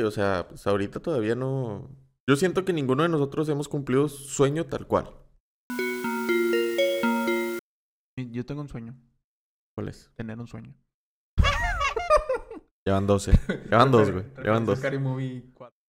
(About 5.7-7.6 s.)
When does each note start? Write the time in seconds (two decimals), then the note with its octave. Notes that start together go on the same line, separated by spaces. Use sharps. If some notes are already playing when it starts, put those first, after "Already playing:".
Already playing: B3
5.79 F#4
6.04 A#3
6.29 F4
6.53 A#4
6.78 C#5
7.03 A#3
7.27 F4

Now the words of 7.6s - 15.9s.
Yo tengo un sueño. ¿Cuál es? Tener un sueño. Llevan 12. Llevan dos, güey. Llevan dos. Scary Movie 4.